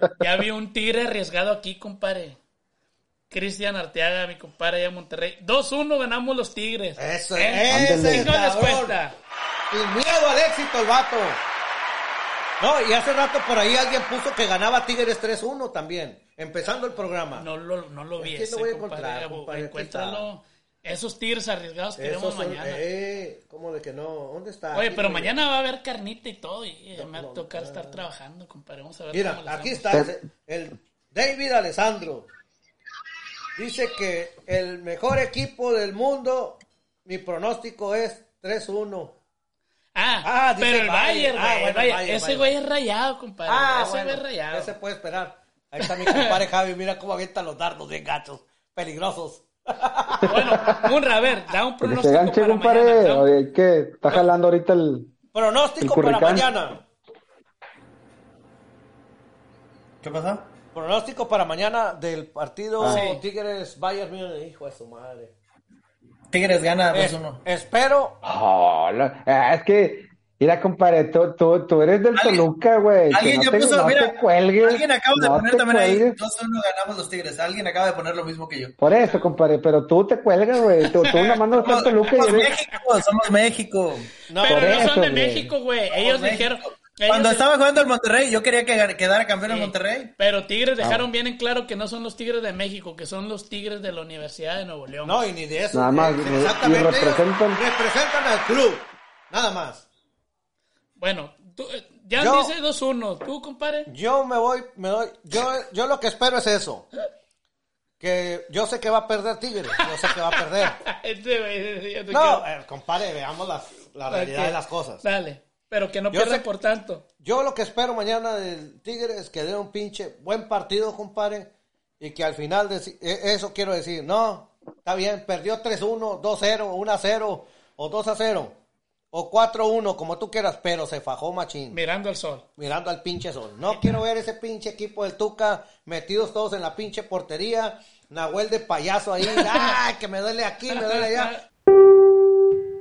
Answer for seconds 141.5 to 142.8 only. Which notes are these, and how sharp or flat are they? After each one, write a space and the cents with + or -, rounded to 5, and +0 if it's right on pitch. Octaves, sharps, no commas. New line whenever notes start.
G4 -15